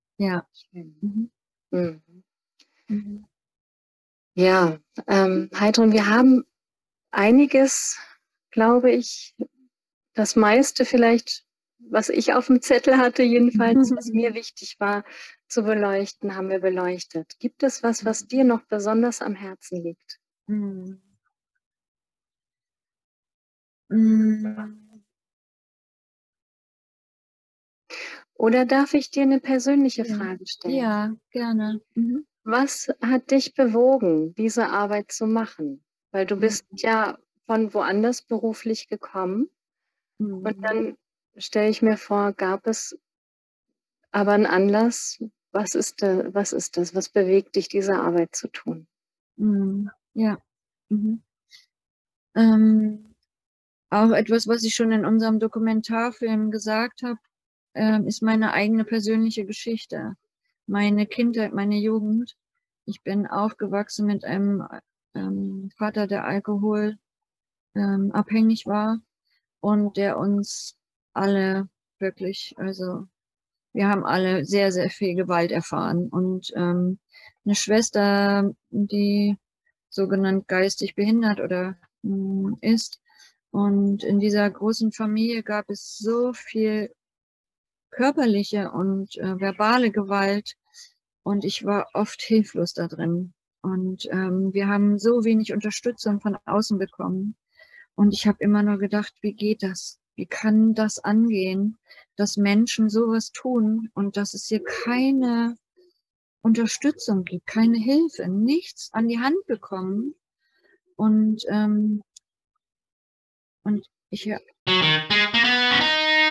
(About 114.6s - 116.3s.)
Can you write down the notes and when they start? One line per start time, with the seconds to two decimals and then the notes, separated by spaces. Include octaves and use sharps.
114.68 F#3
114.82 D#3
115.10 G#3
115.34 A#3
115.44 B3
115.71 C#4
115.80 D#4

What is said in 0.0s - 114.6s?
Ja. Mhm. Mhm. Ja, ähm, Heidrun, wir haben einiges, glaube ich, das meiste vielleicht, was ich auf dem Zettel hatte, jedenfalls, was mir wichtig war zu beleuchten, haben wir beleuchtet. Gibt es was, was dir noch besonders am Herzen liegt? Mhm. Oder darf ich dir eine persönliche ja. Frage stellen? Ja, gerne. Mhm. Was hat dich bewogen, diese Arbeit zu machen? Weil du bist mhm. ja von woanders beruflich gekommen. Mhm. Und dann stelle ich mir vor, gab es aber einen Anlass? Was ist, da, was ist das? Was bewegt dich, diese Arbeit zu tun? Mhm. Ja. Mhm. Ähm, auch etwas, was ich schon in unserem Dokumentarfilm gesagt habe, ähm, ist meine eigene persönliche Geschichte meine Kindheit, meine Jugend. Ich bin aufgewachsen mit einem ähm, Vater, der Alkohol ähm, abhängig war und der uns alle wirklich, also wir haben alle sehr, sehr viel Gewalt erfahren. Und ähm, eine Schwester, die sogenannt geistig behindert oder mh, hm, ist. Und in dieser großen Familie gab es so viel körperliche und äh, verbale Gewalt und ich war oft hilflos da drin. Und ähm, wir haben so wenig Unterstützung von außen bekommen. Und ich habe immer nur gedacht, wie geht das? Wie kann das angehen, dass Menschen sowas tun und dass es hier keine Unterstützung gibt, keine Hilfe, nichts an die Hand bekommen. Und, ähm, und ich,